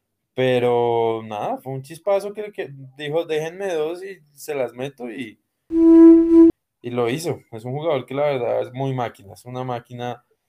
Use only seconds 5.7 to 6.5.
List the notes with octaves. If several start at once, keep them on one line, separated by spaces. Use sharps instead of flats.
E4
E4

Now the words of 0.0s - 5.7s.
Pero nada, fue un chispazo que, dijo, déjenme dos y se las meto y,